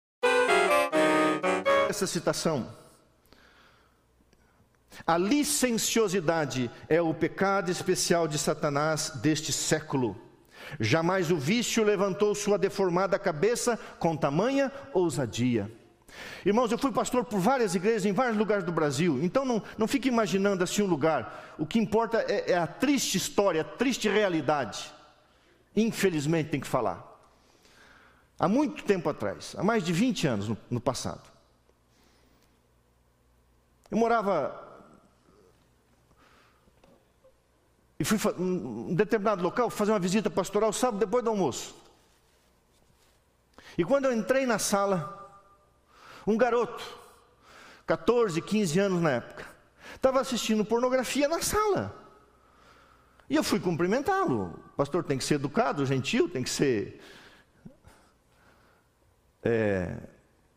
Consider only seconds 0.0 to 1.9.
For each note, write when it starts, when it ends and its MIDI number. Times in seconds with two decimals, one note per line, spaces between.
0.23 0.42 60
0.23 0.42 67
0.23 0.42 69
0.23 0.42 71
0.48 0.68 54
0.48 0.68 55
0.48 0.68 64
0.48 0.68 66
0.48 0.68 68
0.48 0.68 77
0.68 0.83 61
0.68 0.83 65
0.68 0.83 72
0.68 0.83 74
0.92 1.34 50
0.92 1.34 51
0.92 1.34 54
0.92 1.34 63
1.44 1.57 43
1.44 1.57 54
1.66 1.85 39
1.66 1.85 44
1.66 1.85 56
1.66 1.85 63
1.66 1.85 73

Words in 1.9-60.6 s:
essa citação. A licenciosidade é o pecado especial de Satanás deste século. Jamais o vício levantou sua deformada cabeça com tamanha ousadia. Irmãos, eu fui pastor por várias igrejas em vários lugares do Brasil, então não, não fique imaginando assim um lugar. O que importa é, é a triste história, a triste realidade. Infelizmente tem que falar. Há muito tempo atrás, há mais de 20 anos no, no passado, eu morava e fui em um determinado local fazer uma visita pastoral sábado depois do almoço. E quando eu entrei na sala, um garoto, 14, 15 anos na época, estava assistindo pornografia na sala. E eu fui cumprimentá-lo. O pastor tem que ser educado, gentil, tem que ser. É,